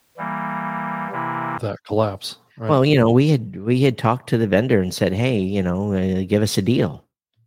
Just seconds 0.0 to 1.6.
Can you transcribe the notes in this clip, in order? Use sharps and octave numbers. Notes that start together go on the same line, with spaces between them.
E3 G3 A#3
C3 E3 A#3 E4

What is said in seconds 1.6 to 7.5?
that collapse. Right? Well, you know, we had we had talked to the vendor and said, "Hey, you know, uh, give us a deal."